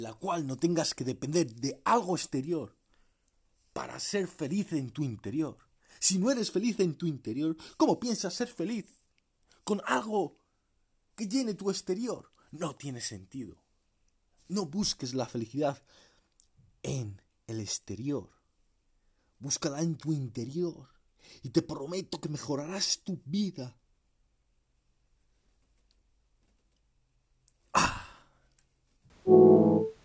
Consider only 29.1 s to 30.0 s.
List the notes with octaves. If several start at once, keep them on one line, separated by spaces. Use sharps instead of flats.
G#2 E3 A3 F#4
A4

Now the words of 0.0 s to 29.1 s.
la cual no tengas que depender de algo exterior para ser feliz en tu interior. Si no eres feliz en tu interior, ¿cómo piensas ser feliz? Con algo que llene tu exterior. No tiene sentido. No busques la felicidad en el exterior. Búscala en tu interior. Y te prometo que mejorarás tu vida. Ah.